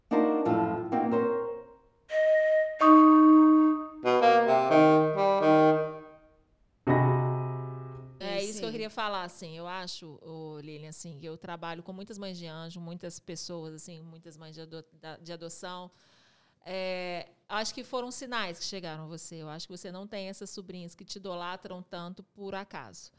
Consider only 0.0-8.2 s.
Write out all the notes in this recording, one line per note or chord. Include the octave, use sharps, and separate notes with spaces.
D4 D#4 F4 F#4 A#4 C5
F#2 A2 F3 F4 A4
A#3 C4 D#4 F4 F#4
A#4 C5 C#5
D#5
D#4 D#5 C#6 D#6
B2
A#3
C3
D#3
G3
D#3
C3 F#4 G#4 D#5 B5 A#6